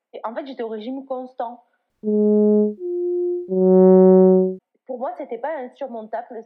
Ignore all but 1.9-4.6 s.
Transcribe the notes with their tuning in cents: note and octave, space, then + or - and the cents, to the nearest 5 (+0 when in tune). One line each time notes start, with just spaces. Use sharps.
G#3 +20
F4 +20
F#3 +15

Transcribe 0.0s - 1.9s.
En fait, j'étais au régime constant.